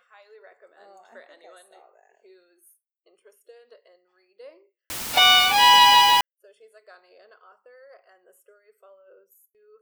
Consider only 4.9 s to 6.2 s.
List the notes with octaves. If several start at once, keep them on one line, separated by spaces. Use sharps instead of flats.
F#5 D6
G#5 B5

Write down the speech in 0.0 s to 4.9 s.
highly recommend oh, for anyone who's interested in reading.